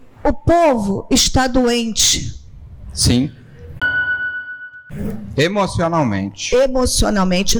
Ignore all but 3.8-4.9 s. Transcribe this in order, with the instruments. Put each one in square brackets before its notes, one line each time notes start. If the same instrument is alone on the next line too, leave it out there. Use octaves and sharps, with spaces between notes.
[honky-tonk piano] F#6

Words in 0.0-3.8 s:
o povo está doente Sim.